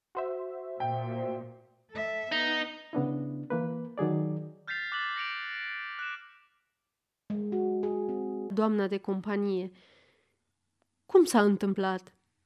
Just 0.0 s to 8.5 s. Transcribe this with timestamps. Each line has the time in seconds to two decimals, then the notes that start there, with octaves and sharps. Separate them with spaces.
0.15 F#4 C5 E5
0.80 A#2 G5
1.91 A4 E5
2.32 B3 D#4
2.93 C#3 B3 D4 E4
3.50 E3 A#3 B4
3.98 D#3 F#3 G#4 D5
4.68 F6 G6 A6 B6 C7 F7
4.92 D6 F#6 A6 B6 C7 F#7
5.16 A#6 C#7 D7 F7
5.99 F#6 E7
7.30 G#3
7.52 F#4
7.83 G#4
8.09 C4